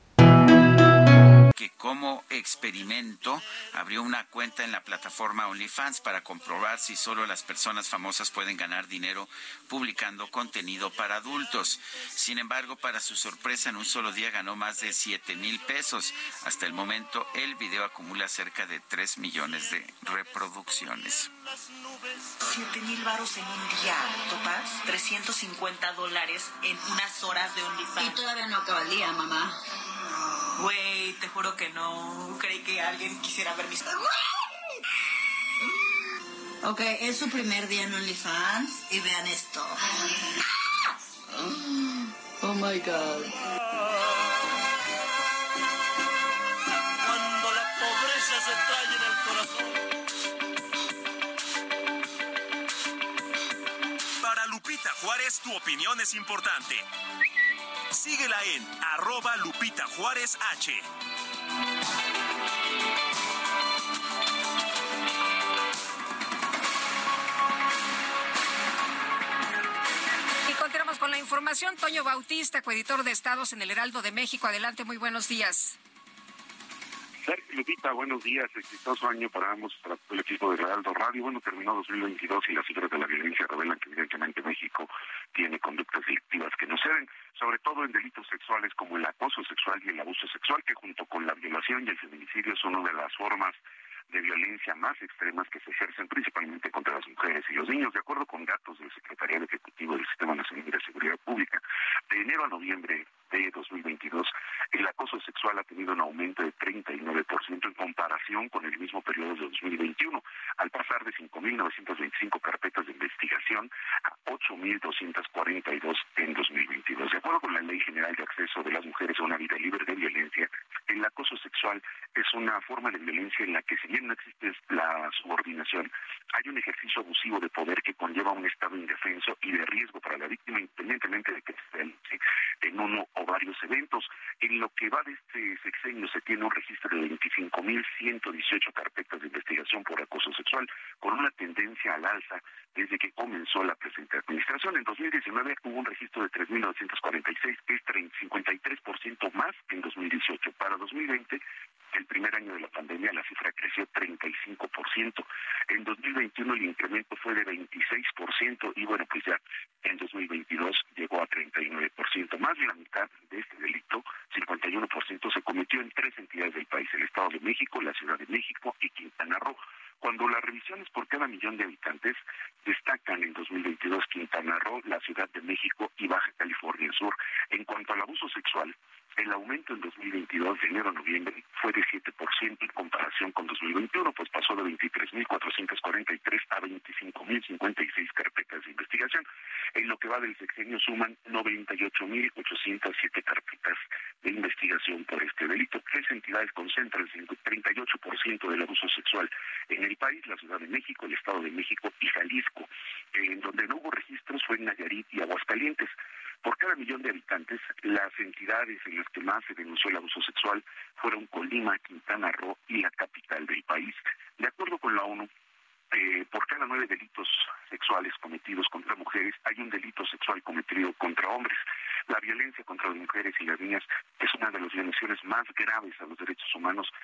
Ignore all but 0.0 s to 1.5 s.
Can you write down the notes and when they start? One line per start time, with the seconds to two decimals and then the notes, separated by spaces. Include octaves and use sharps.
0.19 B2 E3
0.48 E4
0.78 E4
1.07 C#4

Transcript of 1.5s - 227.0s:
que como experimento abrió una cuenta en la plataforma OnlyFans para comprobar si solo las personas famosas pueden ganar dinero publicando contenido para adultos. Sin embargo, para su sorpresa, en un solo día ganó más de 7 mil pesos. Hasta el momento, el video acumula cerca de 3 millones de reproducciones. 7 mil varos en un día, topas, 350 dólares en unas horas de OnlyFans. Y todavía no acaba el día, mamá. Güey, te juro que no. Creí que alguien quisiera ver mis... Ok, es su primer día en OnlyFans y vean esto. Oh my God. Cuando la pobreza se Juárez, tu opinión es importante. Síguela en arroba Lupita Juárez H. Y continuamos con la información. Toño Bautista, coeditor de Estados en el Heraldo de México. Adelante, muy buenos días. Sergio Lupita, buenos días. Exitoso año para ambos, para todo el equipo de Heraldo Radio. Bueno, terminó 2022 y las cifras de la violencia revelan que evidentemente México tiene conductas delictivas que no ceden, sobre todo en delitos sexuales como el acoso sexual y el abuso sexual, que junto con la violación y el feminicidio son una de las formas de violencia más extremas que se ejercen principalmente contra las mujeres y los niños, de acuerdo con datos del Secretariado Ejecutivo del Sistema Nacional de Seguridad Pública. De enero a noviembre de 2022, el acoso sexual ha tenido un aumento de 39% en comparación con el mismo periodo de 2021, al pasar de 5.925 carpetas de investigación a 8.242 en 2022. De acuerdo con la Ley General de Acceso de las Mujeres a una vida libre de violencia, el acoso sexual es una forma de violencia en la que si bien no existe la subordinación, hay un ejercicio abusivo de poder que conlleva un estado indefenso y de riesgo para la víctima, independientemente de que se realice en uno o varios eventos. En lo que va de este sexenio se tiene un registro de 25.118 carpetas de investigación por acoso sexual, con una tendencia al alza desde que comenzó la presente administración. En 2019 hubo un registro de 3.946, que es 53% más que en 2018. Para 2020 el primer año de la pandemia la cifra creció 35%. En 2021 el incremento fue de 26% y bueno, pues ya en 2022 llegó a 39%. Más de la mitad de este delito, 51%, se cometió en tres entidades del país, el Estado de México, la Ciudad de México y Quintana Roo. Cuando las revisiones por cada millón de habitantes destacan en 2022 Quintana Roo, la Ciudad de México y Baja California Sur. En cuanto al abuso sexual, el aumento en 2022 de enero a noviembre fue de 7% en comparación con 2021 2021, pues pasó de 23.443 a 25.056 carpetas de investigación. En lo que va del sexenio suman 98.807 carpetas de investigación por este delito. Tres entidades concentran el 38% del abuso sexual en el país, la Ciudad de México, el Estado de México y Jalisco. En donde no hubo registros fue en Nayarit y Aguascalientes. Por cada millón de habitantes, las entidades en las que más se denunció el abuso sexual fueron Colima, Quintana Roo y la capital del país. De acuerdo con la ONU, eh, por cada nueve delitos sexuales cometidos contra mujeres, hay un delito sexual cometido contra hombres. La violencia contra las mujeres y las niñas es una de las violaciones más graves a los derechos humanos